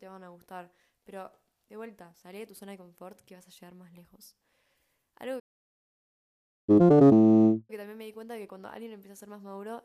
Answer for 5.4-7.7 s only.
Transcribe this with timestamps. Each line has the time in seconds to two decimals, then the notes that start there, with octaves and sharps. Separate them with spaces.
6.69 G#2
6.80 F3
6.90 D3
7.01 C#3
7.11 A2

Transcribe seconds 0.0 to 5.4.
te van a gustar, pero de vuelta, salí de tu zona de confort que vas a llegar más lejos. Algo